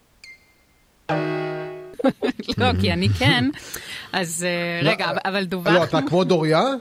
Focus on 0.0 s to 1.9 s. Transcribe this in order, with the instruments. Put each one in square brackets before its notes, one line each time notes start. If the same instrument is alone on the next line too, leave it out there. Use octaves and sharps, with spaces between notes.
[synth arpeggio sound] C7
[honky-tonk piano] D#3 [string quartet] F#4 G#4 E5 [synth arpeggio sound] D5 G5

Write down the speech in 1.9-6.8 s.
לא, כי אני כן. אז אה, רגע, אבל- אבל לא, דווחנו... אתה כמו דוריה?